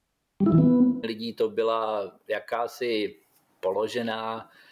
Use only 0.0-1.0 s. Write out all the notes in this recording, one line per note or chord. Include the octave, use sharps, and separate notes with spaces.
G3
E4
E3
B3